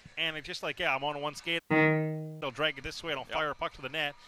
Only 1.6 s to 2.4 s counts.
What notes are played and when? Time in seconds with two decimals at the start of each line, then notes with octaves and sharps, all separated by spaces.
1.71 D#3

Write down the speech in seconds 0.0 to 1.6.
and it's just like, yeah, I'm on one skate.